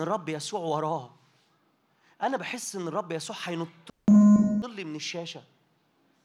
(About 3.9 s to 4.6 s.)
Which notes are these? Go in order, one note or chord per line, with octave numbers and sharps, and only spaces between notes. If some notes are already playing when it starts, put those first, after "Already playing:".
G#3